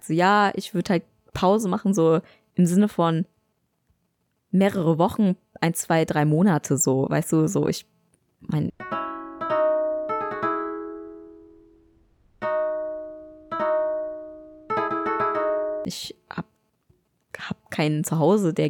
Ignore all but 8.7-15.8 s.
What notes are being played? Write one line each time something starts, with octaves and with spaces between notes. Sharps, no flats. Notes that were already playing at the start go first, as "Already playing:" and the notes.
F#4
C#4 E4
E4
D#4 F#4
A4
G#4
F#4
E4 G#4
D#4 F#4
E4
D#4 F#4
A4
E4 G#4
E4 G#4
F#4 A4
E4 G#4
D#4 F#4